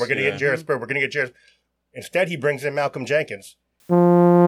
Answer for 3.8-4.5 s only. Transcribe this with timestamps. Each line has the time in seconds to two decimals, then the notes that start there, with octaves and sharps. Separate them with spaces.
3.91 F3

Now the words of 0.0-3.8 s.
This, We're going to yeah. get Jairus Byrd. We're going to get Jairus." Instead, he brings in Malcolm Jenkins,